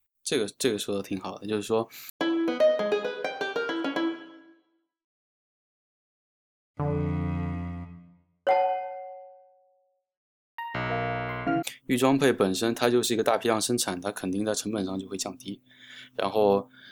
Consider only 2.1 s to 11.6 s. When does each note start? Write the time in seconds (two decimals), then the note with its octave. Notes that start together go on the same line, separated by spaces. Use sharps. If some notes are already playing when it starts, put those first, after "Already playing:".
2.21 E4
2.48 B3
2.60 D#5
2.79 G#3
2.92 G#4
3.04 B4
3.24 G5
3.41 G4
3.56 A#4
3.69 E4
3.84 C#4
3.96 E4
6.80 F2 D3
8.47 C#5 F#5 A5
10.58 A#5
10.74 B1
10.90 A#4 F5
11.29 C6
11.47 C#3 E3 F5 F6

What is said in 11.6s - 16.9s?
预装配本身它就是一个大批量生产，它肯定在成本上就会降低，然后